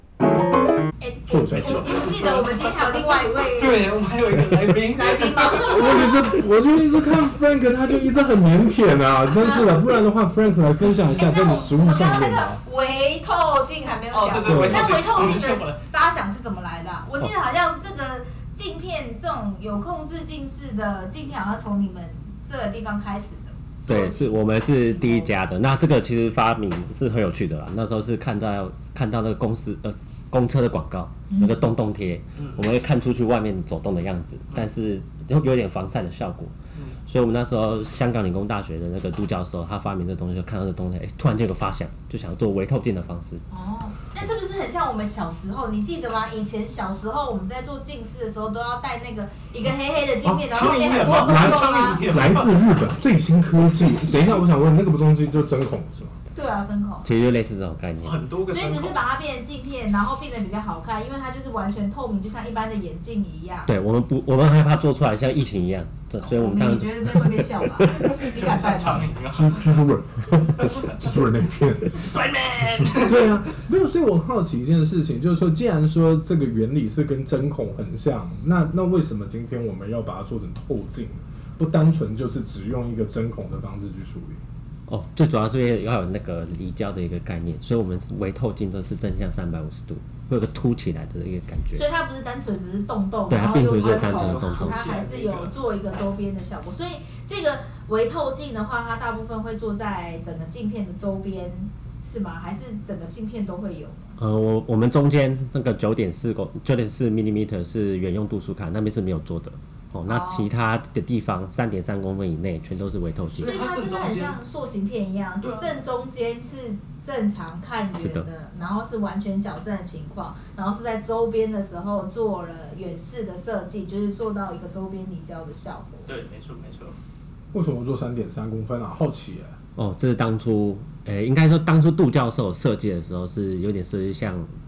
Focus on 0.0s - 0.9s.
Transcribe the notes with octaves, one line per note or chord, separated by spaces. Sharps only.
D#3 F#3 G#3 A3 E4 C#5
F3 C#5 A#5
F2 C#4 A4 B4 C6 C#6
E4 G#4 D5
D#3